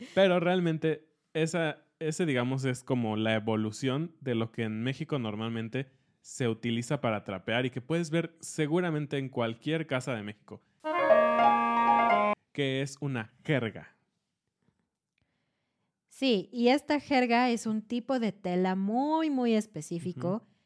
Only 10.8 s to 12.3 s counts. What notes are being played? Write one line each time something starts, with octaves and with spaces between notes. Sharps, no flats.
D#4
F4
D#4 C#5
A#3 D#5
F5
G#5
A#5
G#5
F5
G#3 F5